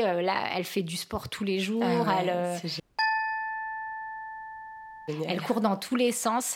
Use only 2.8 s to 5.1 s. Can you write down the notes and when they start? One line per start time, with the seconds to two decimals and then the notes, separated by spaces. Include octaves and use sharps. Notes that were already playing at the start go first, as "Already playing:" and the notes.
2.99 A5 A6